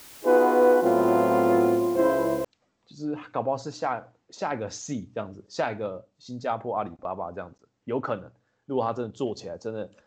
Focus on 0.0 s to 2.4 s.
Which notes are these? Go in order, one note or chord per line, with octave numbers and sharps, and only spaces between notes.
B3 D#4 F4 F#4 G#4 B4
A2 F#3 B3 C4 F4
C#2 E4 C5